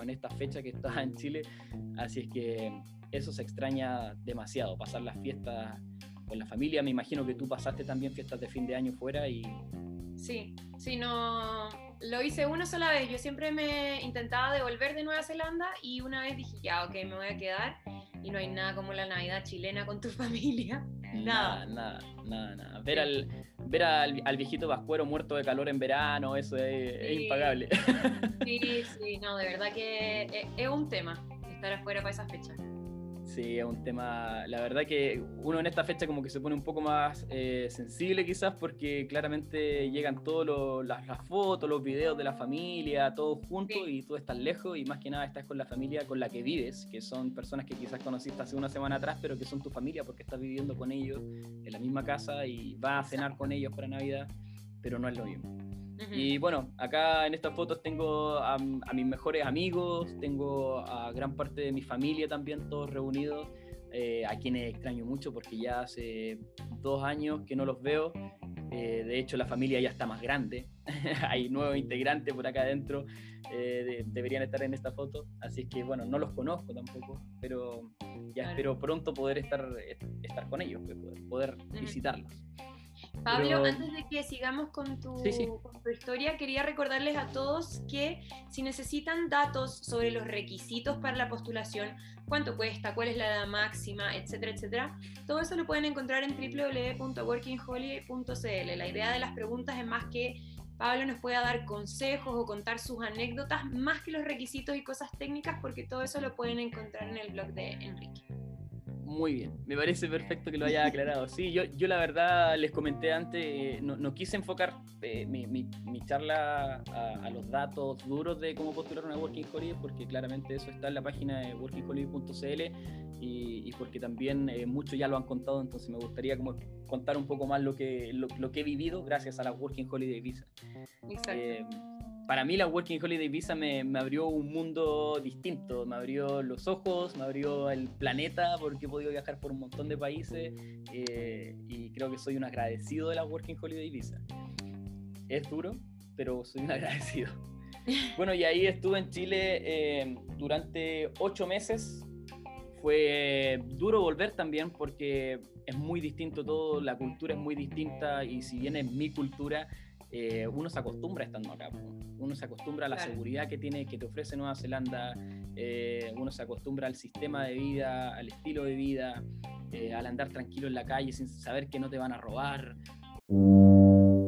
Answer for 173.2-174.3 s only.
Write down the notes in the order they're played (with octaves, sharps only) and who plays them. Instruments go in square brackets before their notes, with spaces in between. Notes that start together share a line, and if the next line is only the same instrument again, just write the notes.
[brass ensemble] G2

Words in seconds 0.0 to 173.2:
en esta fecha que estaba en Chile. Así es que eso se extraña demasiado, pasar las fiestas con la familia. Me imagino que tú pasaste también fiestas de fin de año fuera y... Sí, sí, no, lo hice una sola vez. Yo siempre me intentaba devolver de Nueva Zelanda y una vez dije, ya, ok, me voy a quedar. Y no hay nada como la Navidad chilena con tu familia. Nada, nada, nada, nada. Ver, al, ver al, viejito vascuero muerto de calor en verano, eso es, impagable. Sí, sí, no, de verdad que es, un tema estar afuera para esas fechas. Sí, es un tema, la verdad que uno en esta fecha como que se pone un poco más eh, sensible quizás porque claramente llegan todas las, fotos, los videos de la familia, todos juntos y tú estás lejos y más que nada estás con la familia con la que vives, que son personas que quizás conociste hace una semana atrás pero que son tu familia porque estás viviendo con ellos en la misma casa y vas a cenar con ellos para Navidad, pero no es lo mismo. Y bueno, acá en estas fotos tengo a, mis mejores amigos, tengo a gran parte de mi familia también, todos reunidos, eh, a quienes extraño mucho porque ya hace dos años que no los veo. Eh, de hecho, la familia ya está más grande. Hay nuevos integrantes por acá adentro. Eh, deberían estar en esta foto. Así es que, bueno, no los conozco tampoco, pero ya espero pronto poder estar, estar con ellos, pues, poder, visitarlos. Pablo, antes de que sigamos con tu, historia, quería recordarles a todos que si necesitan datos sobre los requisitos para la postulación, cuánto cuesta, cuál es la edad máxima, etcétera, etcétera, todo eso lo pueden encontrar en www.workingholiday.cl. La idea de las preguntas es más que Pablo nos pueda dar consejos o contar sus anécdotas, más que los requisitos y cosas técnicas, porque todo eso lo pueden encontrar en el blog de Enrique. Muy bien, me parece perfecto que lo haya aclarado. Sí, yo, yo la verdad les comenté antes, eh, no, quise enfocar eh, mi, mi, charla a, los datos duros de cómo postular una Working Holiday, porque claramente eso está en la página de workingholiday.cl y, y, porque también eh, muchos ya lo han contado, entonces me gustaría como contar un poco más lo que, lo, lo que he vivido gracias a la Working Holiday Visa. Exacto para mí la Working Holiday Visa me, me, abrió un mundo distinto, me abrió los ojos, me abrió el planeta porque he podido viajar por un montón de países eh, y creo que soy un agradecido de la Working Holiday Visa. Es duro, pero soy un agradecido. Bueno, y ahí estuve en Chile eh, durante ocho meses. Fue duro volver también porque es muy distinto todo, la cultura es muy distinta y si bien es mi cultura, eh, uno se acostumbra estando acá. Uno se acostumbra a la seguridad que, tiene, que te ofrece Nueva Zelanda, eh, uno se acostumbra al sistema de vida, al estilo de vida, eh, al andar tranquilo en la calle sin saber que no te van a robar,